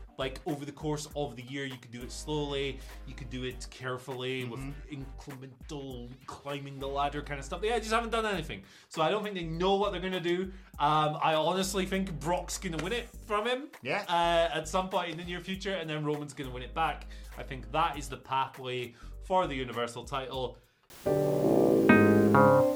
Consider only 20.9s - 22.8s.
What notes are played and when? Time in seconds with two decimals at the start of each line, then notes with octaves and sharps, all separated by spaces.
21.06 B1 D3 G4 D5
21.43 A1
21.89 G#2 D#4
22.35 C#3 C4 D4 C5